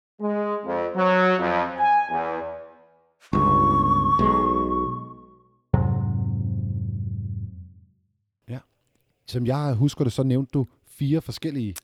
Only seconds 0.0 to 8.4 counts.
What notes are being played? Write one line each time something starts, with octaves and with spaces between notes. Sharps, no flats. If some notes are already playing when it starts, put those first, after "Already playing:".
G#3
F2
F#3
F2
G#5
E2
G1 C#2 C#6
B1 G#3
F2 G#2 C3 F#3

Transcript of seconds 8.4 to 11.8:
Ja. Som jeg husker det, så nævnte du fire forskellige.